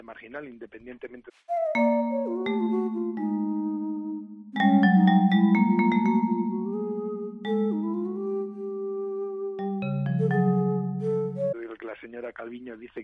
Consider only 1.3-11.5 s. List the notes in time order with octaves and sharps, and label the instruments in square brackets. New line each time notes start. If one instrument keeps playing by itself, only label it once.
[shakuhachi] F5
E5
D#5
[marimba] A#3 [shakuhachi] D5
[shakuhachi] C#5
F4
F#4
[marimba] A3 [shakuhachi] G4
[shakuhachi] F4
F#4
F4
[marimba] G#3 [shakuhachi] D#4
[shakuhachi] C4
[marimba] G#3
[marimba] G3 [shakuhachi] C#4
[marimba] F#3
[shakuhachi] D#4
[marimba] G3
[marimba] G#3 [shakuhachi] E4
[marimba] A#3
[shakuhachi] F4
[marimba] A#3
A3
[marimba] A#3 [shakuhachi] F#4
[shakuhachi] F4
F#4
G4
G#4
[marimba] G#3 [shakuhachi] A4
[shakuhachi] D#4
E4
F4
F#4
G4
G4
[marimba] G3
C#3
F3
[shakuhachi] A4
[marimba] F#3 [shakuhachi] G#4
[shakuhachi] A4
C#5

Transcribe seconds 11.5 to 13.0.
de lo que la señora Calviño dice